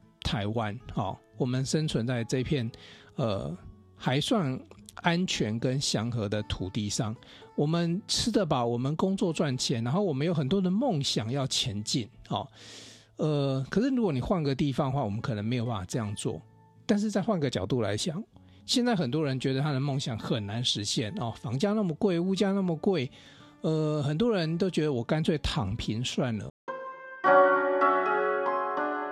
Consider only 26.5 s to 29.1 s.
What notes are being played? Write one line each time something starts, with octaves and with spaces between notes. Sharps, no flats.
C5
F#3 C#4 D4 F#4
C#4 E5
G#4
C6
D4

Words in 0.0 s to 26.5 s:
台湾，哦，我们生存在这片呃还算安全跟祥和的土地上，我们吃得饱，我们工作赚钱，然后我们有很多的梦想要前进，哦。呃，可是如果你换个地方的话，我们可能没有办法这样做。但是再换个角度来想，现在很多人觉得他的梦想很难实现哦，房价那么贵，物价那么贵，呃，很多人都觉得我干脆躺平算了。